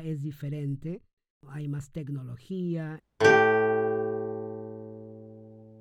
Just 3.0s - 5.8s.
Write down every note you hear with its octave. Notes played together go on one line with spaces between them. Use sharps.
A2 G4